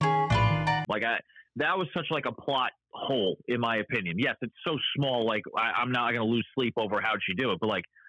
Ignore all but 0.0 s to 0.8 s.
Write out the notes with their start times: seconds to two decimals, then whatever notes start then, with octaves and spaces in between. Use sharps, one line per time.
0.01 D#3 C#4 G#4
0.30 A#1 A2 D4 F4 B4
0.51 D#3
0.67 D5 F#5 A#5